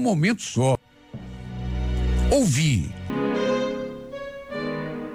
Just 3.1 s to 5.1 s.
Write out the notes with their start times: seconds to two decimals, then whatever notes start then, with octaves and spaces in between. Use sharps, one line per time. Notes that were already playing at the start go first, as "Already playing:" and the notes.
Already playing: C#3 F3 G#3 B3
3.35 C5
4.12 C#5
4.51 D#3 G#3 B3 D5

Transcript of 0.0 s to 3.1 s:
momento só. Ouvi